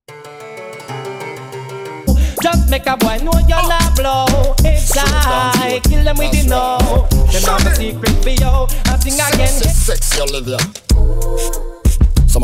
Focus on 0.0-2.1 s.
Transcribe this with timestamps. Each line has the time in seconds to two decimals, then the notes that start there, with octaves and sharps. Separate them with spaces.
0.08 D3
0.25 D3
0.40 A3
0.57 F#3
0.73 D3
0.80 A4
0.88 C3 G#4
1.05 G3
1.20 D#3 A4
1.36 C3
1.52 C3 A#4
1.69 G3
1.85 D#3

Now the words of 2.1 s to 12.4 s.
Just make a boy know you're not blow. It's high, kill them with the no. Them have a secret for you. I sing again. Sexy Olivia. Some